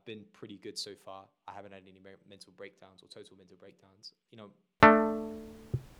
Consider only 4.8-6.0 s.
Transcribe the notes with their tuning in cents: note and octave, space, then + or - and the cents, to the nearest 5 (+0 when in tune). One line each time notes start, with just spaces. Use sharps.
A3 +10 D4 +20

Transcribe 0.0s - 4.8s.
been pretty good so far. I haven't had any mental breakdowns or total mental breakdowns. You know,